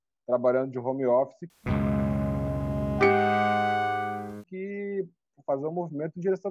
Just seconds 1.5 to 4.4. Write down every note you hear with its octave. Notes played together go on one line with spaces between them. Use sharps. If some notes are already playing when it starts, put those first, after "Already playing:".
C#2 F#2 B2 G#3
G#2 G4 F#5 C#7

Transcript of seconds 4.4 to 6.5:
que fazer um movimento em direção